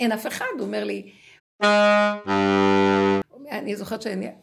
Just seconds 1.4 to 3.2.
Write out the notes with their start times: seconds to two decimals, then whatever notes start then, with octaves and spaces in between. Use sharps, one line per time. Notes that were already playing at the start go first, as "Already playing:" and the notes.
1.62 G#3
2.27 G2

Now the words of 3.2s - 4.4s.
אני זוכרת שאני